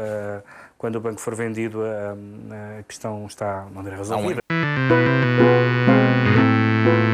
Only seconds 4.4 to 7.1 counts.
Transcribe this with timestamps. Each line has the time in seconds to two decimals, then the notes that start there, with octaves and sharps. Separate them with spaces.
4.50 E3
4.63 D3
4.76 C3
4.90 B2 E4 B4 E5
5.06 C3
5.22 B2
5.38 B3 F4 G#4 B4
5.87 G#3 C4 G#4 C5 F5
6.26 G#2
6.35 A2 C4 E4 A4
6.85 B3 F4 B4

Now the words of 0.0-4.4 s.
eh, quando o banco for vendido, eh, a questão está de maneira resolvida.